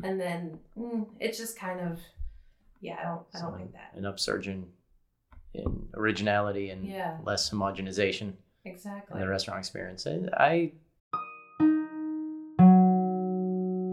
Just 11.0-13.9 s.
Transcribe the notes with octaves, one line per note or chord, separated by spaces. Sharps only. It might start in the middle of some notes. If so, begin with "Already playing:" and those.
D#6
D#4
F#3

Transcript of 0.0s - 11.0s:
And then mm, it's just kind of, yeah, I don't, I don't So, like that. An upsurge in, in originality and Yeah. less homogenization Exactly. in the restaurant experience. And I